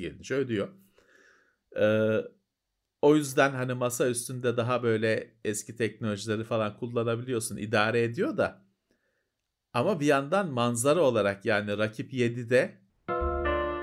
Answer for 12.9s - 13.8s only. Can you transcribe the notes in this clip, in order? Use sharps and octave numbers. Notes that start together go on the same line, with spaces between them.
F4 B4 D#5 E6
D2
D4 C#5 D5 C6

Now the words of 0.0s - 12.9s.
gelince ödüyor. Ee, o yüzden hani masa üstünde daha böyle eski teknolojileri falan kullanabiliyorsun. idare ediyor da. Ama bir yandan manzara olarak yani rakip 7'de